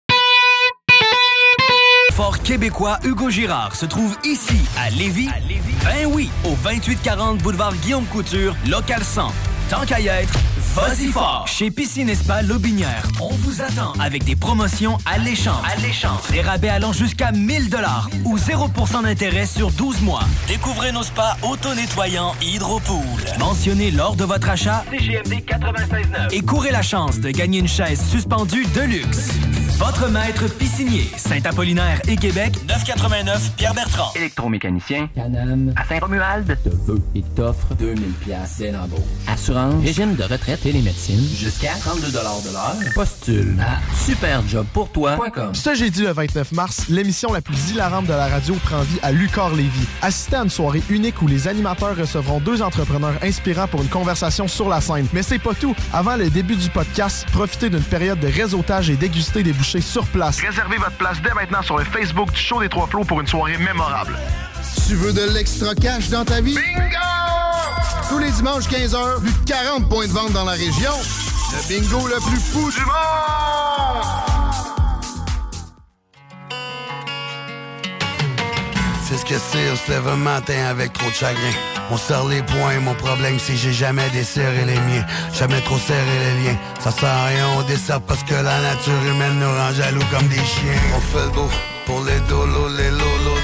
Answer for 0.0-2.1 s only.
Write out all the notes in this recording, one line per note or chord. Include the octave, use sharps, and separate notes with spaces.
B4
B4
A4
B4
C5
B4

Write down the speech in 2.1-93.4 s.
fort québécois Hugo Girard se trouve ici à Lévis? Ben oui, au 2840 boulevard Guillaume Couture, local 100. Tant qu'à y être, vas-y fort! Chez Piscine et Spa Lobinière, on vous attend avec des promotions alléchantes. Alléchantes. Des rabais allant jusqu'à 1000 dollars ou 0% d'intérêt sur 12 mois. Découvrez nos spas auto-nettoyants Hydropool. Mentionnez lors de votre achat CGMD 96.9 et courez la chance de gagner une chaise suspendue de luxe. Votre maître piscinier, Saint-Apollinaire et Québec, 989 Pierre-Bertrand. Électromécanicien, Canam, à Saint-Romuald, te veut et t'offre 2000 pièces dès l'embauche. Assurance, régime de retraite médecines, jusqu'à 32 de l'heure. Postule à superjobpourtoi.com. Ce jeudi le 29 mars, l'émission la plus hilarante de la radio prend vie à Lucar Lévis. Assistez à une soirée unique où les animateurs recevront deux entrepreneurs inspirants pour une conversation sur la scène. Mais c'est pas tout. Avant le début du podcast, profitez d'une période de réseautage et dégustez des bouchées sur place. Réservez votre place dès maintenant sur le Facebook du Show des Trois Flots pour une soirée mémorable. Tu veux de l'extra cash dans ta vie? Bingo! Tous les dimanches 15h, plus de 40 points de vente dans la région. Le bingo le plus fou du monde! C'est ce que c'est, on se lève un matin avec trop de chagrin. On serre les poings, mon problème c'est que j'ai jamais desserré les miens. Jamais trop serré les liens. Ça sert à rien, on dessert parce que la nature humaine nous rend jaloux comme des chiens. On fait le beau pour les dolos, les lolos